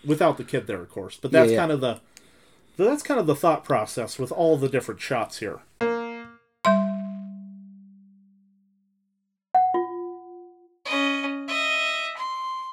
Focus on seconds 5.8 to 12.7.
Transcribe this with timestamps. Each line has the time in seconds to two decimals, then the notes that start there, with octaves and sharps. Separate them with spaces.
5.81 A#3
6.65 G3 E5 C6
9.55 F#5
9.74 F4
10.85 C#4 D#5
11.48 D#5 E5
12.17 C6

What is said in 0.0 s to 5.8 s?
without the kid there, of course. But that's Yeah, yeah. kind of the that's kind of the thought process with all the different shots here.